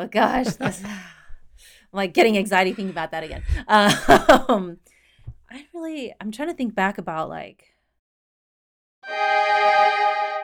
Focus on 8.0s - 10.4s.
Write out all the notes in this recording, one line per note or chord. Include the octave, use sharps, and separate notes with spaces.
G#4 D#5 G5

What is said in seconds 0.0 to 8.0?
oh gosh this, I'm like getting anxiety thinking about that again um i really i'm trying to think back about like